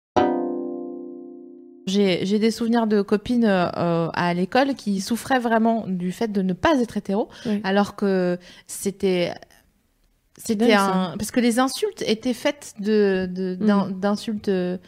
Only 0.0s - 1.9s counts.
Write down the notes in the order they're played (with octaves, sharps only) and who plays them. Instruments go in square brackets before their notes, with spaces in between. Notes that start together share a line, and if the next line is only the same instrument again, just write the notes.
[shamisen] G3 B3 D#4 [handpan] C4 D4 F4